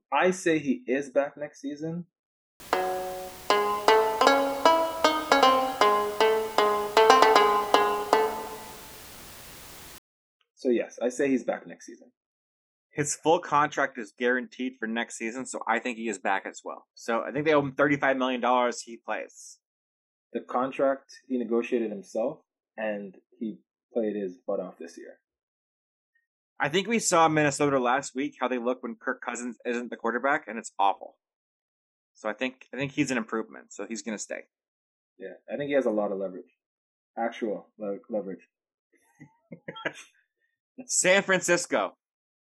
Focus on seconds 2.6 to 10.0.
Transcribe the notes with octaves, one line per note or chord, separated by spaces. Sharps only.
F#3
G#3
A3
C4
C#4
E4
D#4
C#4
C4
G#3
A3
G#3
A3
C4
A3
G#3
G#3
A3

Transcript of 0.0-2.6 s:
I say he is back next season.